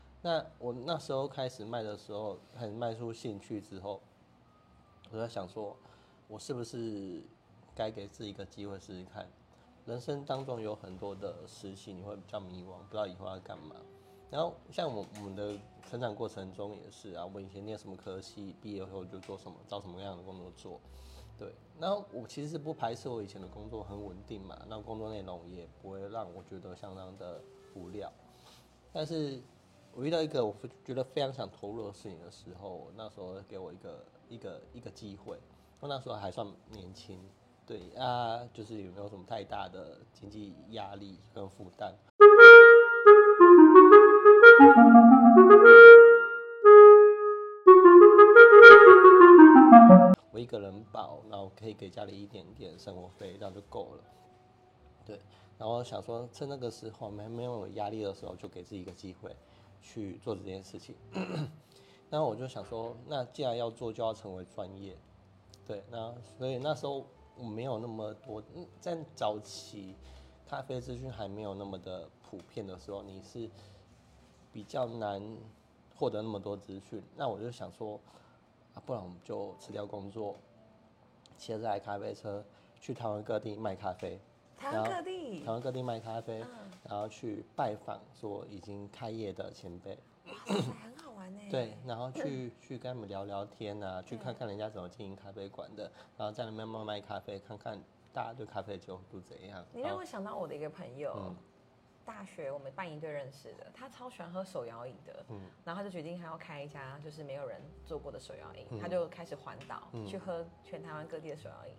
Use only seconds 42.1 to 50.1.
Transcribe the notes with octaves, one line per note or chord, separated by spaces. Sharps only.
G#4
A#4
G#4
F4
D#4
F#4
G#4
G#4
A#4
C#4
A#3
A#3
C4
A#3
F#4
G#4
A#4
G#4
F#4
F4
G#4
G#4
A#4
G#4
A#4
G#4
F#4
F#4
F4
D#4
C4
A#3
F#3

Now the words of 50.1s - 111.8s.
我一个人保，然后可以给家里一点点生活费，这样就够了。对。然后想说，趁那个时候没没有压力的时候，就给自己一个机会去做这件事情。那我就想说，那既然要做，就要成为专业。对，那所以那时候我没有那么多，在早期咖啡资讯还没有那么的普遍的时候，你是比较难获得那么多资讯。那我就想说，啊，不然我们就辞掉工作，骑着台咖啡车去台湾各地卖咖啡。台湾各地，台湾各地卖咖啡，然后去拜访说已经开业的前辈，哇很好玩呢。对，然后去 去跟他们聊聊天啊，去看看人家怎么经营咖啡馆的，然后在那边卖卖咖啡，看看大家对咖啡的接受度怎样。你让我想到我的一个朋友。大学我们办一队认识的，他超喜欢喝手摇饮的，嗯，然后他就决定他要开一家就是没有人做过的手摇饮，他就开始环岛去喝全台湾各地的手摇饮。